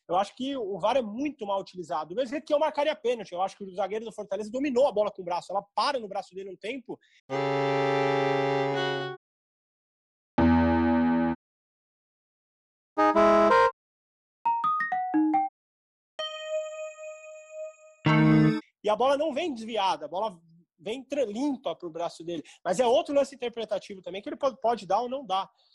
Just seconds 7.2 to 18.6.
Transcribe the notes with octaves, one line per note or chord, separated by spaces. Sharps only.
C#3 G4 A4
F#4
E2
D#4 G#4
G#3 E4
A#4 C5
A#5
D#6
A#6
F#5
D#4
G5
D#5
D#3 A3 D#4 A4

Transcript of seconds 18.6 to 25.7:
e a bola não vem desviada. A bola vem limpa para o braço dele. Mas é outro lance interpretativo também que ele pode dar ou não dar.